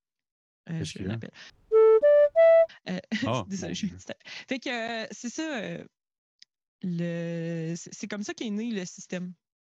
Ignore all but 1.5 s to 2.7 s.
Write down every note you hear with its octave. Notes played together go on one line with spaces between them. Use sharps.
A4
D5
E5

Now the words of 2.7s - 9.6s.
Euh, ah, fait que euh, c'est ça. le... C'est comme ça qu'est né le système.